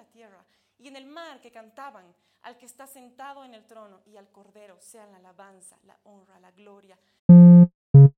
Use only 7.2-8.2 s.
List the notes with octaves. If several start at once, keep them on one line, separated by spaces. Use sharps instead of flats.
F3
C#3